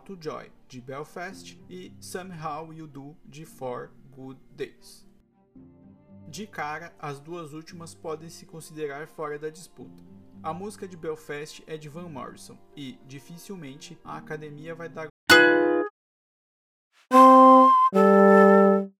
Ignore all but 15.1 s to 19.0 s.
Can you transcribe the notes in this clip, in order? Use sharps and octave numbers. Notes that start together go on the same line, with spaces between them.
D#4 F4 G#4 B4 F#6
C4 C6
G3 A4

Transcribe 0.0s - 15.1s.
to Joy de Belfast e Somehow You Do de Four Good Days. De cara, as duas últimas podem se considerar fora da disputa. A música de Belfast é de Van Morrison e, dificilmente, a academia vai dar